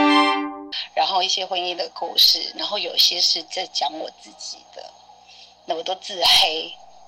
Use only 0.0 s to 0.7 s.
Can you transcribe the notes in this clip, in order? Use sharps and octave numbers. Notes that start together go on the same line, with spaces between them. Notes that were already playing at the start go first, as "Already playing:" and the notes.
Already playing: D4 G4
C6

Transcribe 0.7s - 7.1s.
然后一些婚姻的故事，然后有些是在讲我自己的，那我都自黑，